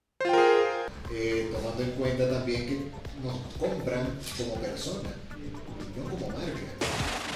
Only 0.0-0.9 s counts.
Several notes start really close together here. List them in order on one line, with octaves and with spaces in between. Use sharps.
C5 F4 G5 A#4 G#4